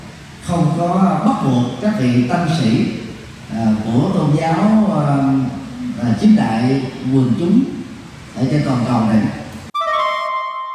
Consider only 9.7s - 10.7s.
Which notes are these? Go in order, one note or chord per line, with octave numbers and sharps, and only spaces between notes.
D6
E5
D#5
C#6
C6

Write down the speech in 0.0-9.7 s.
không có bắt buộc các vị tăng sĩ À, của tôn giáo à, à, chính đại quần chúng ở trên toàn cầu này